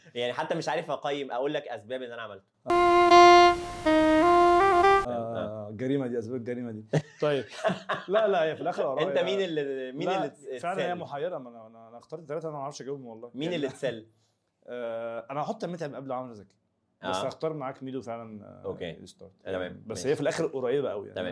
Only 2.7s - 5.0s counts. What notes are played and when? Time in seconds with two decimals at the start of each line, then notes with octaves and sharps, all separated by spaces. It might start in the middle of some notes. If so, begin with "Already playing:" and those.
Already playing: F4
3.11 F4
3.86 D#4
4.23 F4
4.60 G4
4.72 F4
4.83 G4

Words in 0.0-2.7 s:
يعني حتى مش عارف أقيم أقول لك أسباب اللي أنا عملته؟ آه.